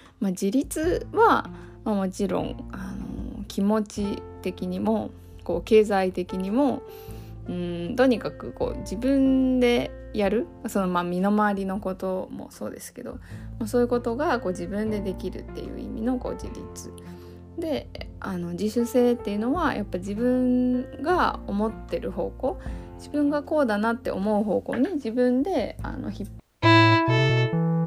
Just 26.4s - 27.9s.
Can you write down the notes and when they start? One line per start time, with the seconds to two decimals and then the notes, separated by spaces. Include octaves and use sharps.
26.63 A2 E4
27.07 B2 A4
27.18 C3
27.29 B2
27.53 E3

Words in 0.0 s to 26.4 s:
まあ、自立は、まあ、もちろんあの気持ち的にもこう経済的にもうんとにかくこう自分でやるそのまあ身の回りのこともそうですけど、ま、そういうことがこう自分でできるっていう意味のこう自立であの自主性っていうのはやっぱ自分が思ってる方向自分がこうだなって思う方向に自分であのひ